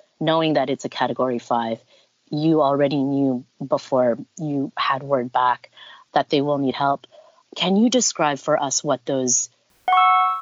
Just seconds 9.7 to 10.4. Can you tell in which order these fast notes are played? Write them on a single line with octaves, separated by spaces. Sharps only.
F#5 C#6 E6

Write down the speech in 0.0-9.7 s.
knowing that it's a category five. You already knew before you had word back that they will need help. Can you describe for us what those